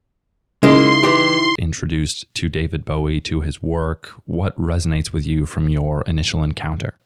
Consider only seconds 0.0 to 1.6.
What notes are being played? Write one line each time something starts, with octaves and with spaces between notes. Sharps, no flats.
C#3 G#3 A#3 D#4 E4 E5 C6
E3 G4